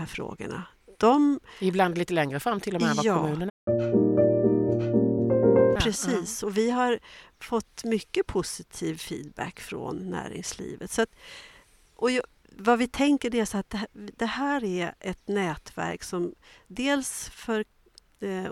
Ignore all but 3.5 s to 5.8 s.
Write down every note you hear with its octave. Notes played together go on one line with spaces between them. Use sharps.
A#2 D5
G3 A#3 D#4
A#2 D5
G3 A#3 D#4
A#2
G3 A#3 C#4
A#2
C5
G3 A#3 C#4 A#4
C5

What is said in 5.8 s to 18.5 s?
är. precis. Och vi har fått mycket positiv feedback från näringslivet. Så att, och jag, vad vi tänker är så att det här, det här är ett nätverk som dels för eh,